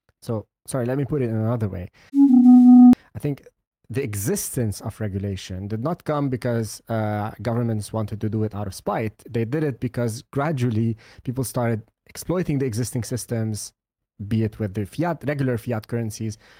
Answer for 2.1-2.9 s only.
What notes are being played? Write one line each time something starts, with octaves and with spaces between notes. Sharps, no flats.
C#4
B3
B3